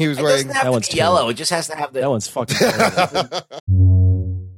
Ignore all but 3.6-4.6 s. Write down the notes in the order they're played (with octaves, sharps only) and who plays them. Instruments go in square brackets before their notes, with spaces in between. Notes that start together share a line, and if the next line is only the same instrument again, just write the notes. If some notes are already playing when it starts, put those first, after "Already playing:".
[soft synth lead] F#2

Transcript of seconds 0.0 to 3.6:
He was It wearing. doesn't have That to one's be yellow. It just has to have the. That one's fucking. terrible.